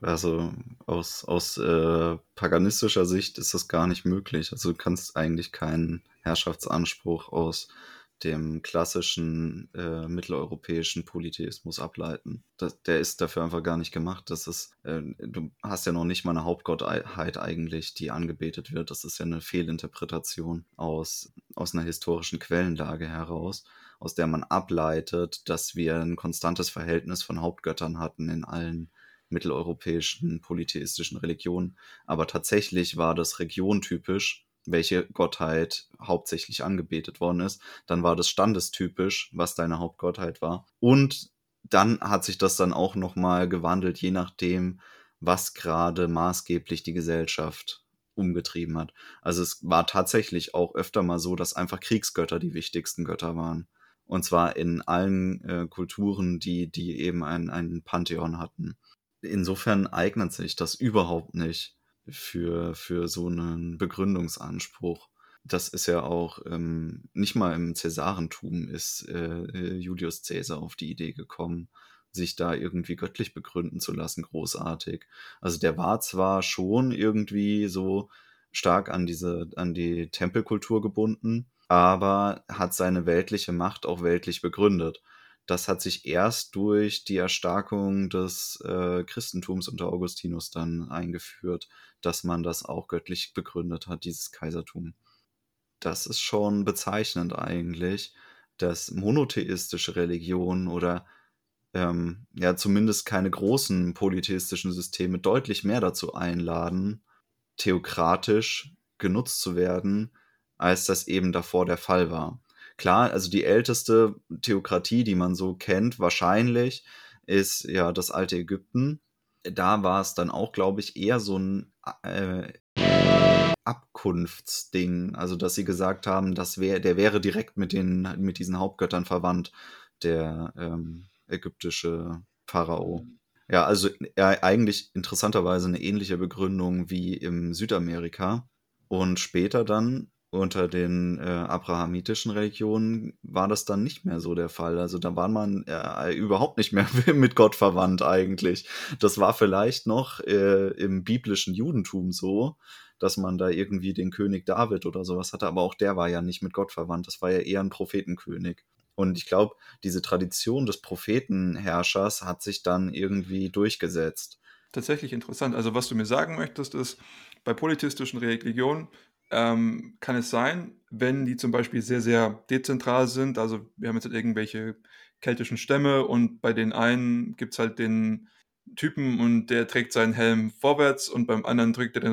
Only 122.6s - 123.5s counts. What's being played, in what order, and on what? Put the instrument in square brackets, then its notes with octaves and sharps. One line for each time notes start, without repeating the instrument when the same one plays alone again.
[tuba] F#1 [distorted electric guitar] E3 G3 [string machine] E5